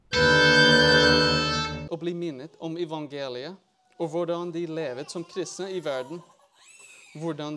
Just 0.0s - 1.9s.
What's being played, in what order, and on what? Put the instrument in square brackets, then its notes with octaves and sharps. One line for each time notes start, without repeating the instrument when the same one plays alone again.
[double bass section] D#2 D3 [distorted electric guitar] A4 [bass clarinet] B4 [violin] G6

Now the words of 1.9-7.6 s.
å bli minnet om evangeliet, og hvordan de levet som kristne i verden. Hvordan